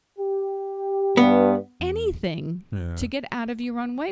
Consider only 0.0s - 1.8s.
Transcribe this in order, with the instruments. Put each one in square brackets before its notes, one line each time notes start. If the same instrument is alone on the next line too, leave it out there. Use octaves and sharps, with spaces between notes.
[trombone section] G4
[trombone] G2 [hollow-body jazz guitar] B3